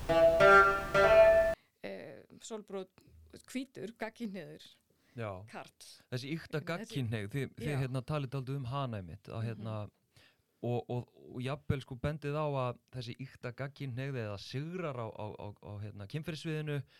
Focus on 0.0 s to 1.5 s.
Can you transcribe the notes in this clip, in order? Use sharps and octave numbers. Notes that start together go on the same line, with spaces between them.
E3
G3
G3
A3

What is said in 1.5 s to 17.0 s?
uh, solbrót, hvítur, gagginniður, karl. Þessi ykta gagkinneg, þið, þið. Mhm. hérna talið aldrei um hana einmitt að hérna og, og, og jafnvel sko bendið á að þessi ykta gagkinneg eða sigrar á, á, á, á hérna, kynferðisviðinu